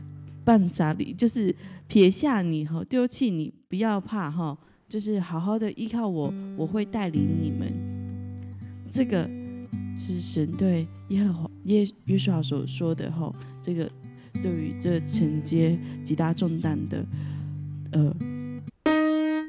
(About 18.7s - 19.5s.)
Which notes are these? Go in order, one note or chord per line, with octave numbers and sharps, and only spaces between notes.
D#4